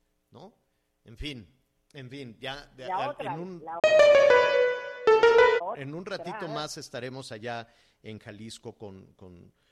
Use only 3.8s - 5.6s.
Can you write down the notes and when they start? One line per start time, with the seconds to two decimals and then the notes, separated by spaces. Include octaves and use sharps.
3.84 D#5
3.99 D5
4.15 C#5
4.30 B4
5.07 A4
5.23 A#4
5.38 B4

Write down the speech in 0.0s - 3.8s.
¿No? En fin, en fin, ya en, un,